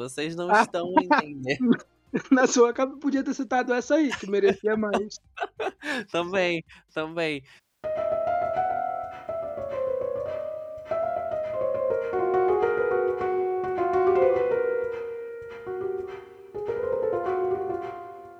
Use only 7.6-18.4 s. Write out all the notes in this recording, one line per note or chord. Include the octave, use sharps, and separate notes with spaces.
D#5
E5
E5
F5
E5
F#5
F5
E5
D5
C#5
C5
B4
C#5
D5
D#5
E5
F5
E5
D#5
C5
C#5
C5
A#4
F#4
F4
F#4
G#4
A#4
B4
F#4
F#4
F#4
F4
F#4
G4
C5
B4
B4
A#4
F#4
G4
G#4
A#4
B4
C5
A#4
A4
F4
F#4
G4
F#4
F4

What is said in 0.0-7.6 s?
Vocês não Ah. estão entendendo. Na sua capa podia ter citado essa aí, que merecia mais. também, também.